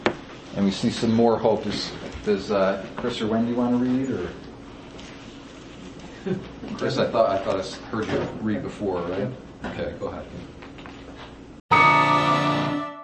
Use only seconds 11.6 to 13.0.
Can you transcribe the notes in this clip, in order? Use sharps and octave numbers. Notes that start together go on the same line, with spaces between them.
F2 D3 D4 E5 A#5 D#6 C#7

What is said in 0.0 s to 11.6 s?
And we see some more hope. Does, does uh, Chris or Wendy want to read? or? Chris, I thought I thought I heard you read before, right? Okay, go ahead.